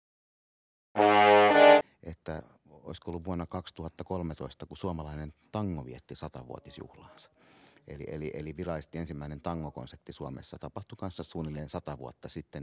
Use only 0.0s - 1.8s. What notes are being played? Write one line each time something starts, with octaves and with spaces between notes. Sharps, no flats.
G#2
D3 D#3 G#3 D4